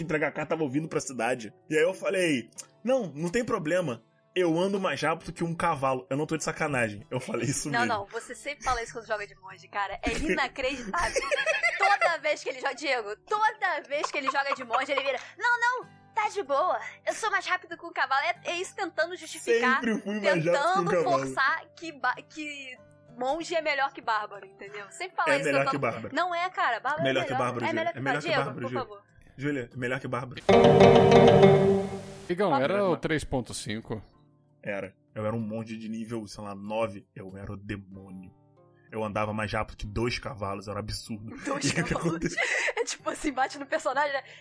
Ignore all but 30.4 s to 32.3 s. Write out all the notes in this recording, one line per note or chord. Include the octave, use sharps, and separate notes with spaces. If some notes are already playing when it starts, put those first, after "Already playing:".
G3 A#3
D3
G3 A#3
D3
G3 A#3
D3
G3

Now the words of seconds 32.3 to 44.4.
Igão, era o Não. 3.5. Era. Eu era um monge de nível, sei lá, 9. Eu era o demônio. Eu andava mais rápido que dois cavalos, era um absurdo. Dois E o que cavalos. É tipo assim, bate no personagem, né?